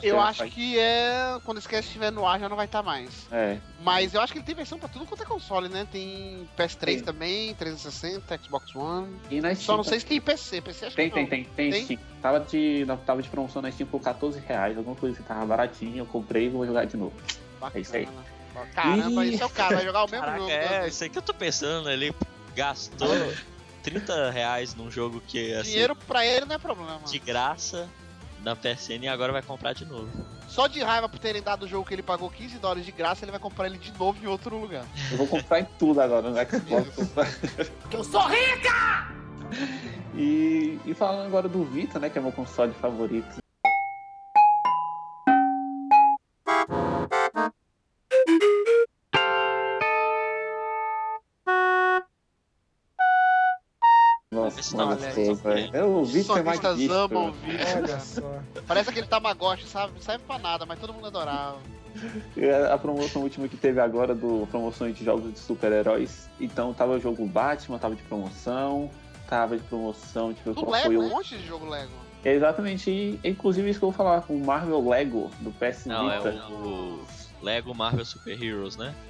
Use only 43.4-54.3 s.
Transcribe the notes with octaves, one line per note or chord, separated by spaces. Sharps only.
G5
G#5
B5
C#4
G#5
E4 G4 G#4 F5 C#6
E2 G2 C#3 F3
G4 A4 C5 F5 F#5
A3 A#3 D#4
C5
E4
G#4
A#4
G4 A4 C5 F5
A4 D#5
F#4
F#5
A#5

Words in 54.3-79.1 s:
Nossa, Esse mano, velho. É, O Vita é magnífico. amam o Vita. Olha só. Parece aquele Tamagotchi, sabe? Não serve pra nada, mas todo mundo adorava. É A promoção última que teve agora do promoções de jogos de super-heróis. Então tava o jogo Batman, tava de promoção. Tava de promoção, tipo, Do qual Lego, foi um o. monte de jogo Lego. Exatamente, e inclusive isso que eu vou falar, o Marvel Lego do PS Não, é Vita. o, o Lego Marvel Super Heroes, né?